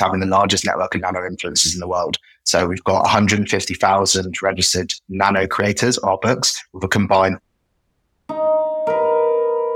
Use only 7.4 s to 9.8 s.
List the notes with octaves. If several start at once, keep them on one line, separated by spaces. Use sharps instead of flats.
D#4
A#4 B4